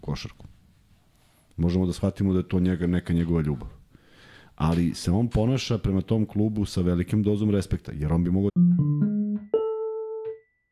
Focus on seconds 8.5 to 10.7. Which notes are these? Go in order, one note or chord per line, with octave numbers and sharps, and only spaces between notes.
F3
D3
G#3
A4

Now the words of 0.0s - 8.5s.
košarku. Možemo da shvatimo da je to njega, neka njegova ljubav. Ali se on ponaša prema tom klubu sa velikim dozom respekta, jer on bi mogao